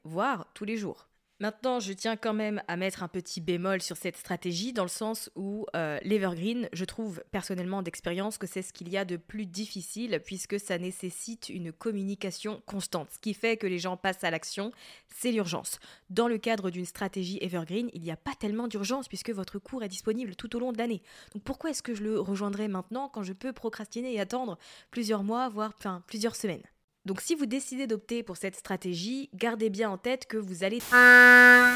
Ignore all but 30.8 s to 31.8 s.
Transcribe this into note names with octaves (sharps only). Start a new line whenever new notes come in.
B3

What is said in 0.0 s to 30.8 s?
voire tous les jours. Maintenant, je tiens quand même à mettre un petit bémol sur cette stratégie, dans le sens où euh, l'Evergreen, je trouve personnellement d'expérience que c'est ce qu'il y a de plus difficile, puisque ça nécessite une communication constante. Ce qui fait que les gens passent à l'action, c'est l'urgence. Dans le cadre d'une stratégie Evergreen, il n'y a pas tellement d'urgence, puisque votre cours est disponible tout au long de l'année. Donc pourquoi est-ce que je le rejoindrai maintenant quand je peux procrastiner et attendre plusieurs mois, voire plusieurs semaines? Donc si vous décidez d'opter pour cette stratégie, gardez bien en tête que vous allez